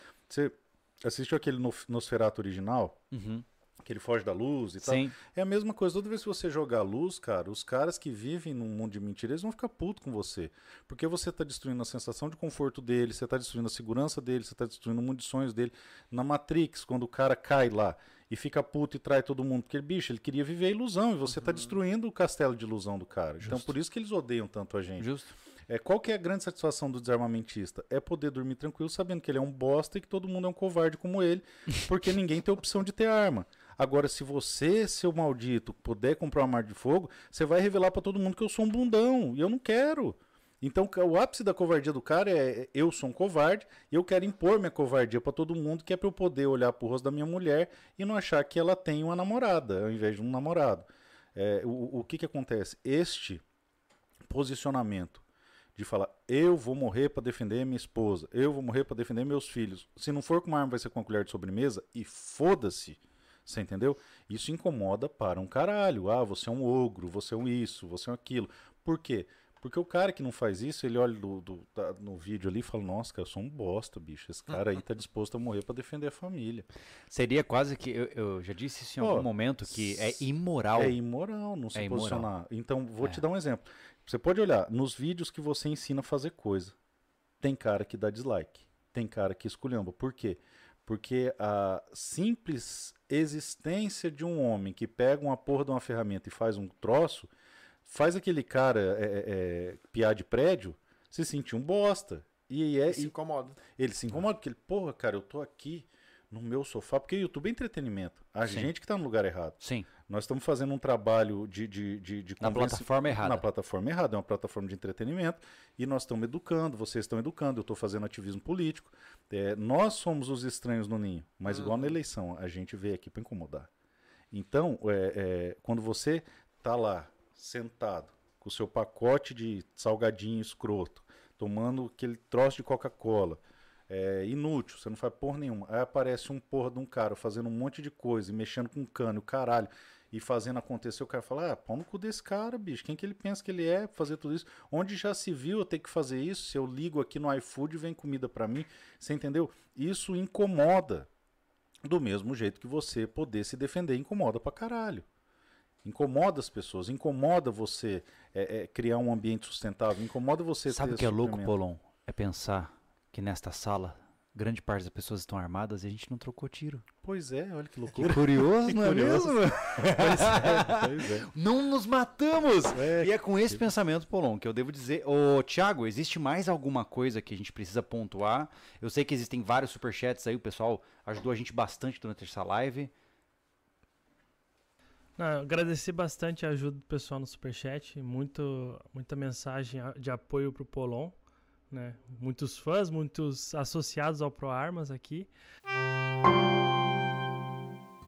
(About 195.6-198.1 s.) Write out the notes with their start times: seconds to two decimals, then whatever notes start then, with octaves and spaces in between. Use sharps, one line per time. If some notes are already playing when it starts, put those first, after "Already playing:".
195.66 C3 G4
196.24 F#3 G3 F4 G5 C6